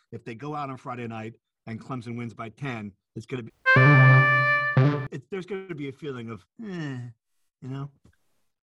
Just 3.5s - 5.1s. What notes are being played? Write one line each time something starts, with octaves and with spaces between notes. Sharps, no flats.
C5
C3 D5
D3
C3
C3
D3